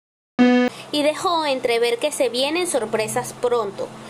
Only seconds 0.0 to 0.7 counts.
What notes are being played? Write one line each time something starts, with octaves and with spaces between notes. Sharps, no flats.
B3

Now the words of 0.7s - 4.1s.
y dejó entrever que se vienen sorpresas pronto,